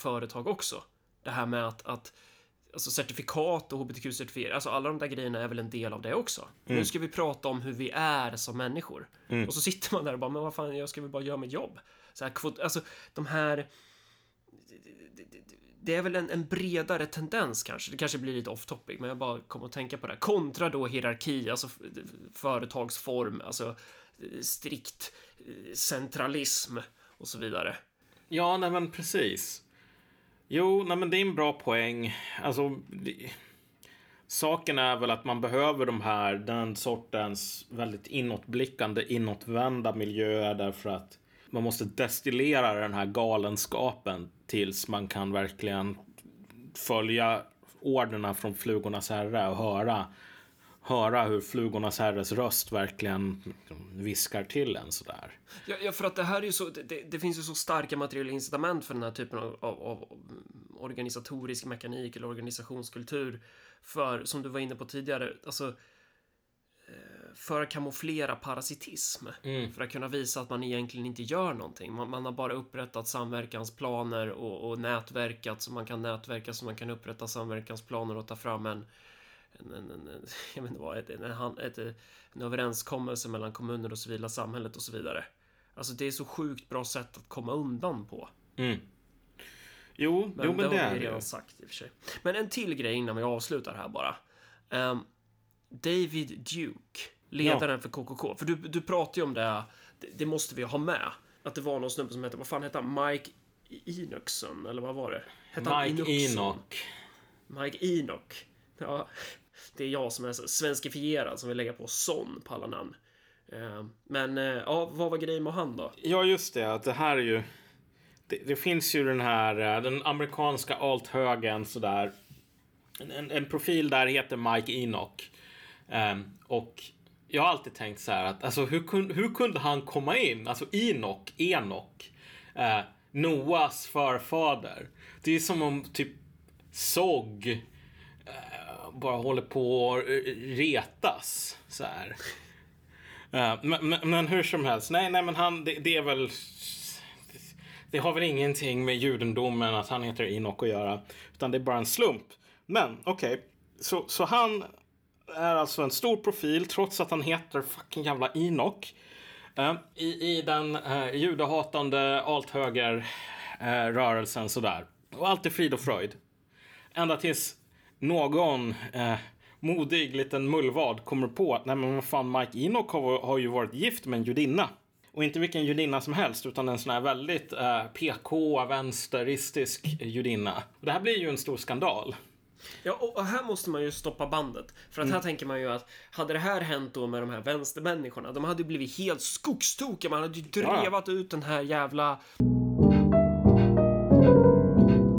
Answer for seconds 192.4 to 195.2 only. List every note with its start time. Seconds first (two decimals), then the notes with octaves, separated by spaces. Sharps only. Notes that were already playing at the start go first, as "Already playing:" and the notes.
Already playing: B1 B2 G#3
192.78 D#2 D3 G3
193.12 E5
193.44 A#1 A#2 G3 A#3
193.77 D#5
194.10 G1 F#2 C#3 C#5
194.19 C5
194.26 B4
194.35 A#4
194.43 B4
194.76 C2 A#2 G3